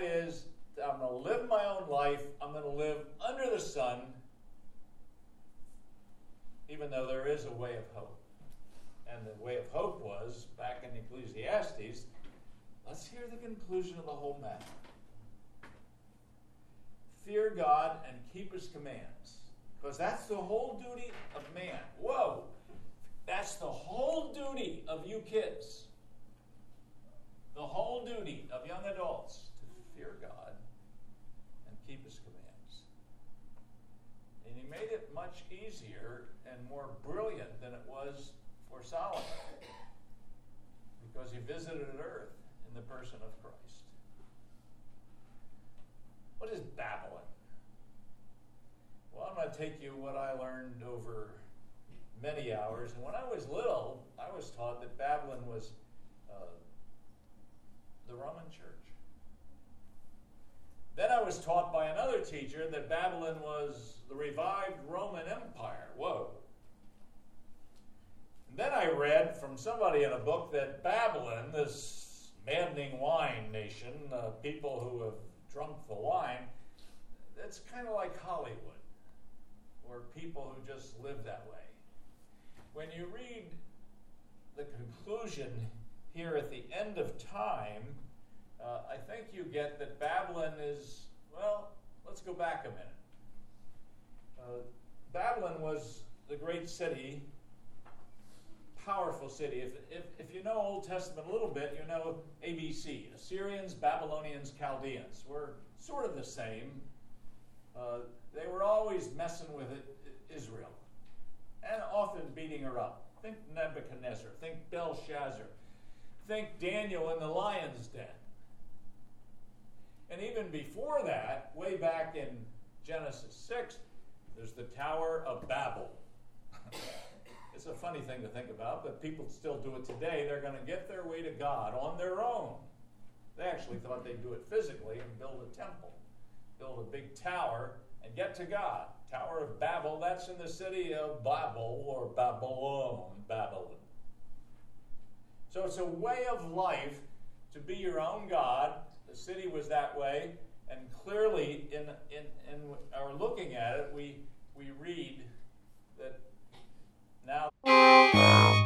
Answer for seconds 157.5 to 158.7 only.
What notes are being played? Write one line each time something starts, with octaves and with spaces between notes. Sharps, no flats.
C4 G4 G#4
A1 G#2 D#5 C#6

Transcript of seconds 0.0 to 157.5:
is, I'm going to live my own life, I'm going to live under the sun, even though there is a way of hope. And the way of hope was, back in Ecclesiastes, let's hear the conclusion of the whole matter. Fear God and keep his commands. Because that's the whole duty of man. Whoa! That's the whole duty of you kids. The whole duty of young adults fear God and keep his commands. And he made it much easier and more brilliant than it was for Solomon because he visited earth in the person of Christ. What is Babylon? Well, I'm going to take you what I learned over many hours. And when I was little, I was taught that Babylon was uh, the Roman Church. Was taught by another teacher that Babylon was the revived Roman Empire. Whoa. And then I read from somebody in a book that Babylon, this maddening wine nation, uh, people who have drunk the wine, it's kind of like Hollywood, or people who just live that way. When you read the conclusion here at the end of time, uh, I think you get that Babylon is, well, let's go back a minute. Uh, Babylon was the great city, powerful city. If, if, if you know Old Testament a little bit, you know ABC Assyrians, Babylonians, Chaldeans. We're sort of the same. Uh, they were always messing with it, Israel and often beating her up. Think Nebuchadnezzar, think Belshazzar, think Daniel in the lion's den. And even before that, way back in Genesis 6, there's the Tower of Babel. it's a funny thing to think about, but people still do it today. They're going to get their way to God on their own. They actually thought they'd do it physically and build a temple, build a big tower, and get to God. Tower of Babel, that's in the city of Babel or Babylon, Babylon. So it's a way of life to be your own God. The city was that way, and clearly, in, in, in our looking at it, we, we read that now